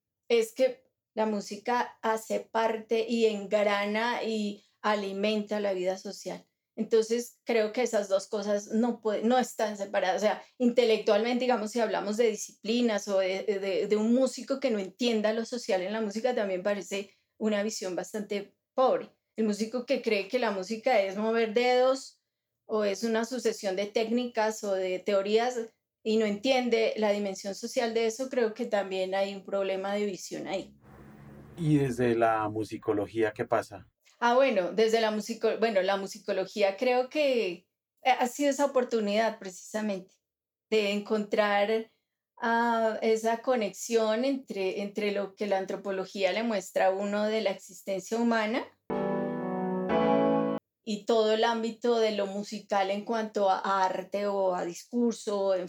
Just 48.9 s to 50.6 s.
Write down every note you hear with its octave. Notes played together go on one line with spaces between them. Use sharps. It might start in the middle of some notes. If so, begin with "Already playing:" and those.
Already playing: E3 G3 B3 F#4 A4
F#3
E3 A3 C#4 E4 B4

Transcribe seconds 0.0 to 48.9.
es que la música hace parte y engrana y alimenta la vida social. Entonces, creo que esas dos cosas no, no están separadas. O sea, intelectualmente, digamos, si hablamos de disciplinas o de un músico que no entienda lo social en la música, también parece una visión bastante pobre. El músico que cree que la música es mover dedos o es una sucesión de técnicas o de teorías y no entiende la dimensión social de eso, creo que también hay un problema de visión ahí. ¿Y desde la musicología qué pasa? Ah, bueno, desde la musico bueno, la musicología creo que ha sido esa oportunidad precisamente de encontrar a esa conexión entre, entre lo que la antropología le muestra a uno de la existencia humana